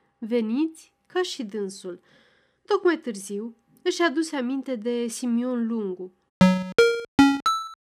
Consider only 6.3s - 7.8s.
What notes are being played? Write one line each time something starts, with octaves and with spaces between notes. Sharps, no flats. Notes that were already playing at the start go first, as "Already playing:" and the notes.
F#3
A#4
C#4
E6